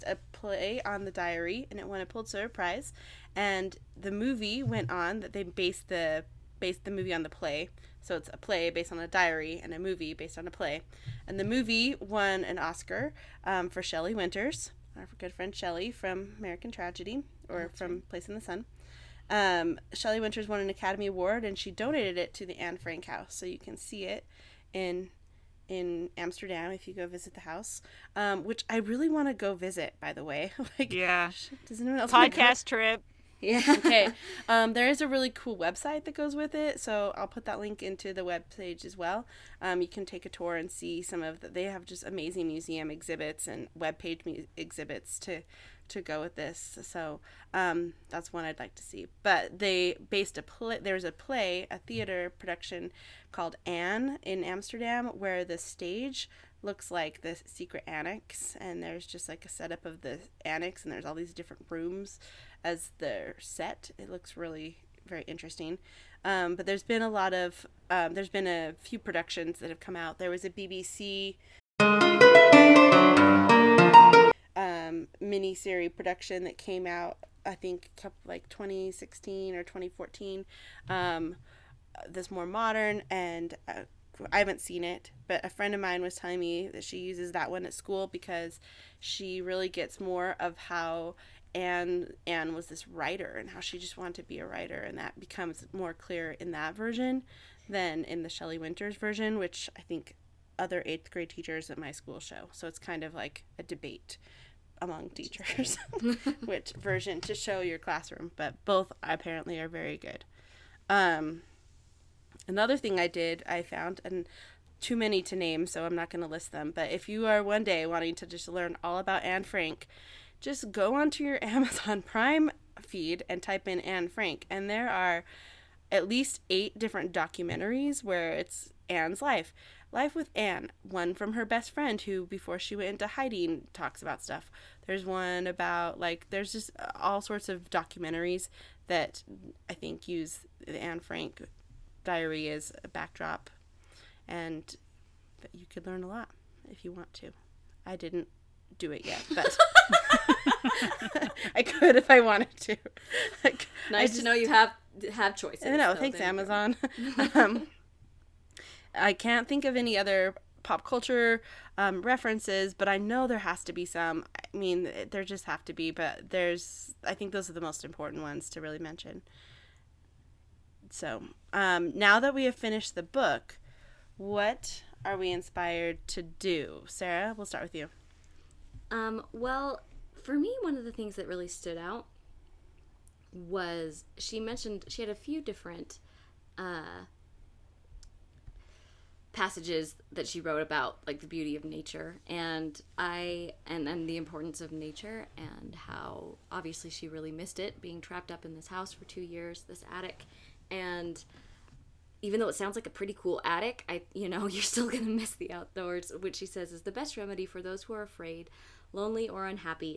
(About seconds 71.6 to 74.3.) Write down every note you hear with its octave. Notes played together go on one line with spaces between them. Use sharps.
G#3
F4
B4
E5
D4
C5
F#3
G2
A#3
F3
A#5
A#4